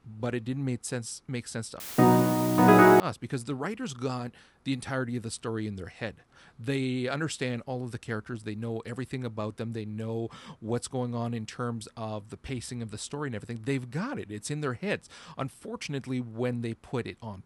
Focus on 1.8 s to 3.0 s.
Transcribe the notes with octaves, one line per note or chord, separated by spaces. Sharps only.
B2 F#3 B3 D#4
A#2 F#3 B3 D#4
E4 G#4
D#4 F#4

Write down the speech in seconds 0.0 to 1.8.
but it didn't make sense make sense to